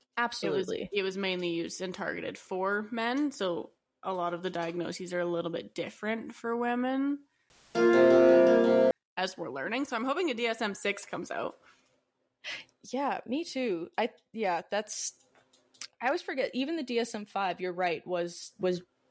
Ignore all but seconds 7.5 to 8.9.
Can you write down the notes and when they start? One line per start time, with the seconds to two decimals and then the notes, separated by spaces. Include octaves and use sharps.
7.75 A#3 F4
7.93 C3
8.10 C3
8.29 G3
8.47 A#3
8.64 C3